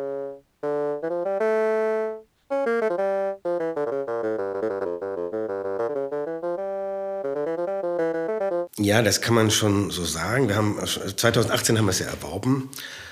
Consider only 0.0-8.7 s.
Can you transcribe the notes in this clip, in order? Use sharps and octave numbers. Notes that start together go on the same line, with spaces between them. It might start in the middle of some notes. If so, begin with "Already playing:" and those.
Already playing: C#3
D3
E3
F3
G3
A3
C#4
A#3
A3
F3
G3
F3
E3
D3
A#2
C#3
A#2
A2
G2
G2
A2
G2
G2
F2
G2
F2
A2
G2
G2
A#2
D3
C#3
D3
E3
F3
G3
C#3
D3
E3
F3
G3
F3
E3
E3
A3
G3
F3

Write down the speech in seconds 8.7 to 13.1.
Ja, das kann man schon so sagen. Wir haben 2018 haben wir es ja erworben.